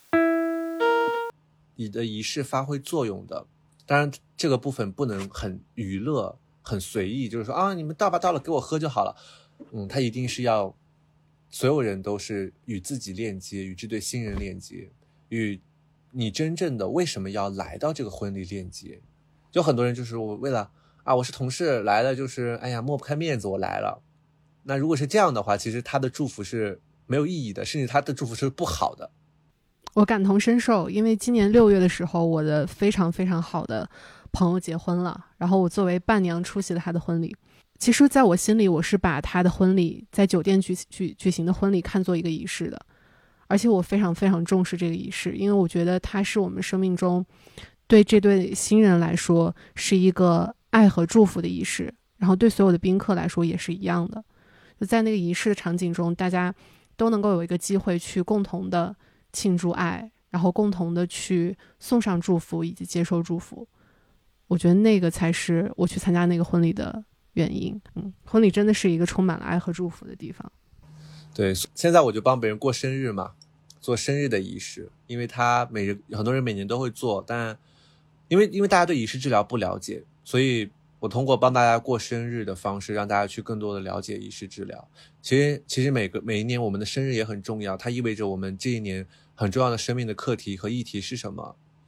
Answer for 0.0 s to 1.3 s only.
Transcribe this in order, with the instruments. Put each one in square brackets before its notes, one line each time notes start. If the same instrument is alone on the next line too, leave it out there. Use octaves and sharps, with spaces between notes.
[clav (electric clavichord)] E4
[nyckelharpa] A#4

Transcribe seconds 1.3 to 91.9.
你的仪式发挥作用的，当然这个部分不能很娱乐、很随意，就是说啊，你们倒吧倒了，给我喝就好了。嗯，他一定是要所有人都是与自己链接，与这对新人链接，与你真正的为什么要来到这个婚礼链接。就很多人就是我为了啊，我是同事来了，就是哎呀抹不开面子我来了。那如果是这样的话，其实他的祝福是。没有意义的，甚至他的祝福是不好的。我感同身受，因为今年六月的时候，我的非常非常好的朋友结婚了，然后我作为伴娘出席了他的婚礼。其实，在我心里，我是把他的婚礼在酒店举举举行的婚礼看作一个仪式的，而且我非常非常重视这个仪式，因为我觉得它是我们生命中对这对新人来说是一个爱和祝福的仪式，然后对所有的宾客来说也是一样的。就在那个仪式的场景中，大家都能够有一个机会去共同的庆祝爱，然后共同的去送上祝福以及接受祝福。我觉得那个才是我去参加那个婚礼的原因。嗯，婚礼真的是一个充满了爱和祝福的地方。对，现在我就帮别人过生日嘛，做生日的仪式，因为他每日很多人每年都会做，但因为因为大家对仪式治疗不了解，所以我通过帮大家过生日的方式，让大家去更多的了解仪式治疗。其实其实每个每一年我们的生日也很重要，它意味着我们这一年很重要的生命的课题和议题是什么。